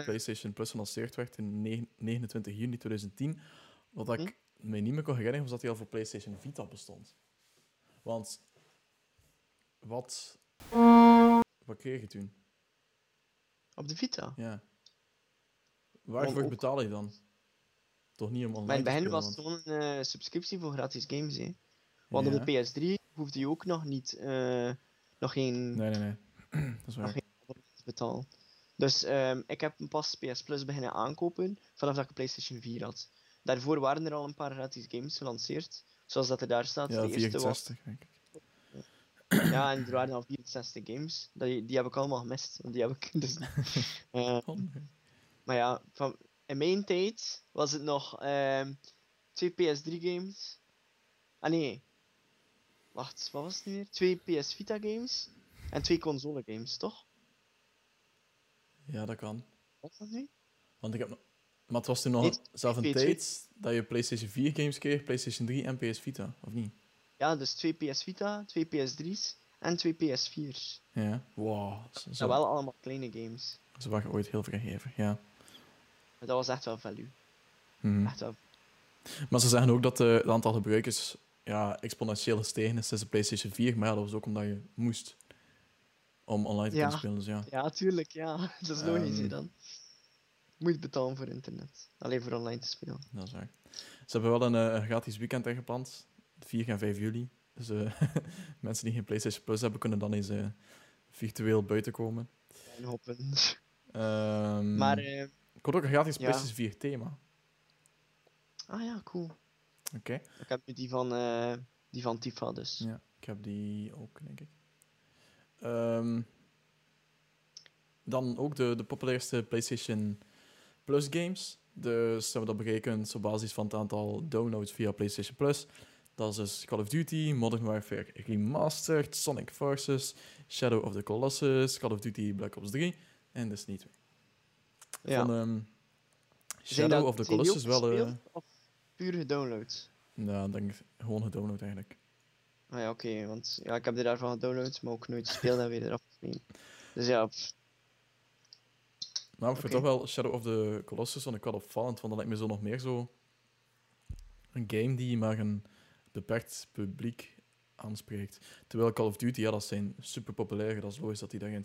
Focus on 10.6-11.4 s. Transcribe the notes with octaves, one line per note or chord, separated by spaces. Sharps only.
A#3